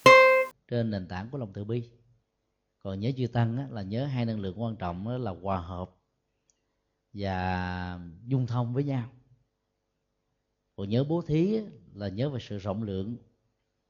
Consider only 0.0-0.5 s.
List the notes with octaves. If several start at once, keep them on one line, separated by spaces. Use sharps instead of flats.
C5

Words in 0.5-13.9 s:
trên nền tảng của lòng từ bi. Còn nhớ chư tăng á, là nhớ hai năng lượng quan trọng đó là hòa hợp và dung thông với nhau. Còn nhớ bố thí á, là nhớ về sự rộng lượng